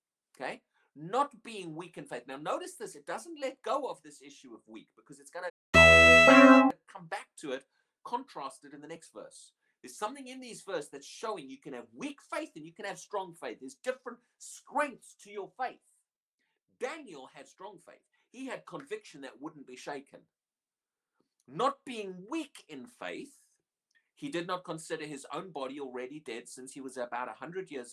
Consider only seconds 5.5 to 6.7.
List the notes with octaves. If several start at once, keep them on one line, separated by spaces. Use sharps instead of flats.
E2 E5
C4 C#4